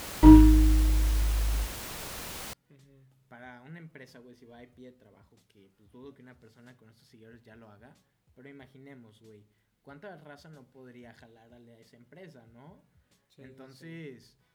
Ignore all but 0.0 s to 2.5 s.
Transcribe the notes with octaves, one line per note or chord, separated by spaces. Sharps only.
G#1 D#4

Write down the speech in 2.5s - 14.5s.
Ujú. Para una empresa, güey, si va de pie de trabajo, que pues dudo que una persona con estos seguidores ya lo haga. Pero imaginemos, güey, ¿cuánta raza no podría jalar a esa empresa, no? Sí, sí, Entonces,